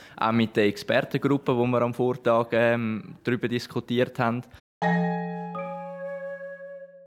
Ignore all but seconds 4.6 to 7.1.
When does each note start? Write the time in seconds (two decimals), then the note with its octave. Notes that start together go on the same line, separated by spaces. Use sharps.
4.82 F3 A4 D#5 G5 G#5 A#6
5.55 C#5 D#6 D7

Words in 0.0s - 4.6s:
Auch mit der Expertengruppe, wo wir am Vortag ähm, darüber diskutiert haben,